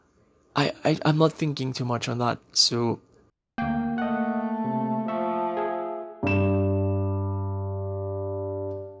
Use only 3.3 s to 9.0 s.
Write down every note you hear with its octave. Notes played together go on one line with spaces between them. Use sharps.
D2 A#3 G5
A3 D#5 F#5
C3
F3 E5 C#6
G#4 E5
G2 E7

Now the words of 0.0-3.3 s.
I, I I'm not thinking too much on that. So